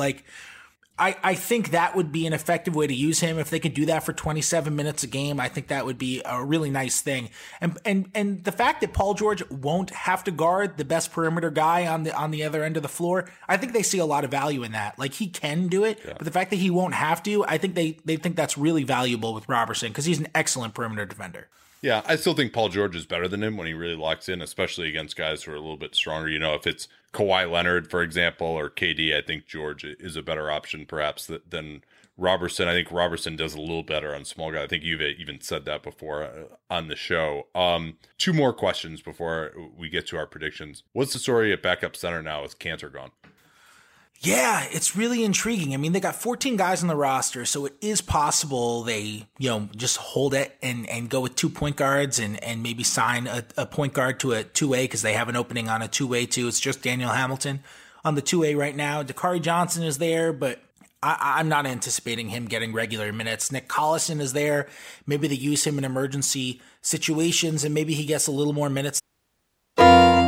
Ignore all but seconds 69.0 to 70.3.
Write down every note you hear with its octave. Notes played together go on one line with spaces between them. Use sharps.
F2 F4 A#4 B4 F5